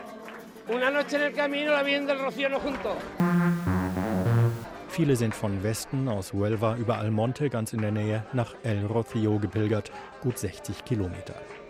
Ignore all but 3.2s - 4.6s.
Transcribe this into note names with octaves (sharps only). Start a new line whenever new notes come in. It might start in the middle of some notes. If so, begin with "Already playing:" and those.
Already playing: F3
F#2
F#2
A2
F#2
A#2